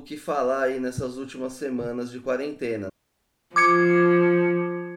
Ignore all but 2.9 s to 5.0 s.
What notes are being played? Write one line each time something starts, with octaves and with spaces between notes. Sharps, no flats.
F3 D6 G#6 C#7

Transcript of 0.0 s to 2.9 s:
o que falar aí nessas últimas semanas de quarentena,